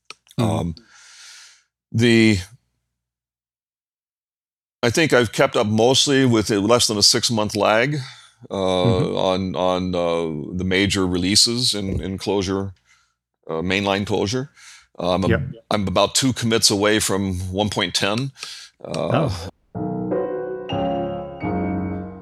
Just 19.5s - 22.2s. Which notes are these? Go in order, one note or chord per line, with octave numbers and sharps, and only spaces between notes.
B1 D#3
F#4 B4 C5
C#2 F3 C#5 G5 F7
F#1 C#2 D#4 C#7